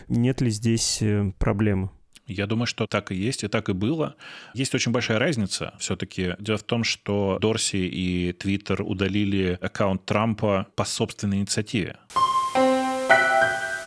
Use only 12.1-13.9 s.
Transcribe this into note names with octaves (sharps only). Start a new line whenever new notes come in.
C6
C4
E5 G5 F#6 B6
G6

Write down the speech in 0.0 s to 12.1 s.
Нет ли здесь э, проблемы? Я думаю, что так и есть, и так и было. Есть очень большая разница все-таки. Дело в том, что Дорси и Твиттер удалили аккаунт Трампа по собственной инициативе.